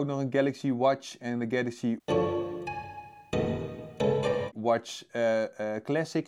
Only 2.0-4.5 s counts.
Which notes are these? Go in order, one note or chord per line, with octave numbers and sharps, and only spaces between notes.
D3 F3 D4 C#5
G#5
A1 D#2 B3 D#5
C#3 G#3 A4 B4
B4 C5 D5 G5 A#5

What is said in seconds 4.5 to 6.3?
Watch eh, eh, Classic